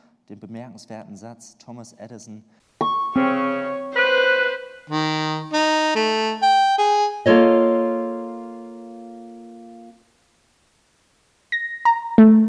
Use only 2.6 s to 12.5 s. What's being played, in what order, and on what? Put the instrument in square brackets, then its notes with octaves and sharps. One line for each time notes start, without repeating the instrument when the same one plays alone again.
[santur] C#6
[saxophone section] C#3 [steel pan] C4 [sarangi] C#5
[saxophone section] B4 [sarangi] C5
[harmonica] D#3
D#4
A3
G5
G#4
[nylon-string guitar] A#3 F4 A4 C#5 D#5
[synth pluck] A#6
A#5
A3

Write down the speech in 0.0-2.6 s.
den bemerkenswerten Satz, Thomas Edison